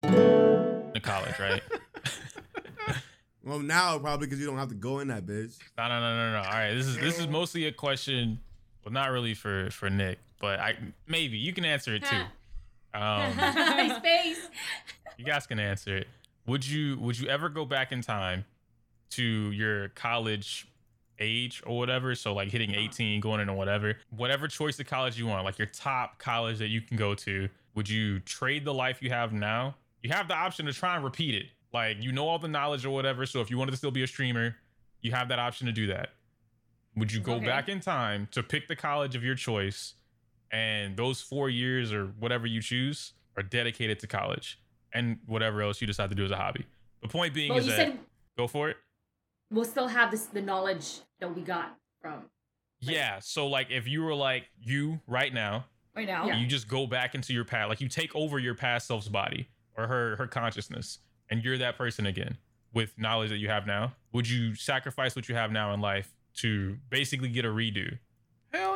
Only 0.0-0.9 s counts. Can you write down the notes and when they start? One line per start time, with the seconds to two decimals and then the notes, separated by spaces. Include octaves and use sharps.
0.03 D3
0.08 F#3
0.12 B3
0.17 A3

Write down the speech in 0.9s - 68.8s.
of college, right? Well, now probably because you don't have to go in that bitch. No, no, no, no, no. All right, this is this is mostly a question, well, not really for for Nick, but I maybe you can answer it too. Um, His face. you guys can answer it. Would you would you ever go back in time to your college age or whatever? So like hitting uh-huh. 18, going into whatever, whatever choice of college you want, like your top college that you can go to. Would you trade the life you have now? You have the option to try and repeat it. Like you know all the knowledge or whatever. So if you wanted to still be a streamer, you have that option to do that. Would you go Okay. back in time to pick the college of your choice and those four years or whatever you choose are dedicated to college and whatever else you decide to do as a hobby. The point being Well, is you that said go for it. we'll still have this the knowledge that we got from Yeah. So like if you were like you right now, right now. you just go back into your past, like you take over your past self's body or her her consciousness, and you're that person again with knowledge that you have now. Would you sacrifice what you have now in life to basically get a redo? Hell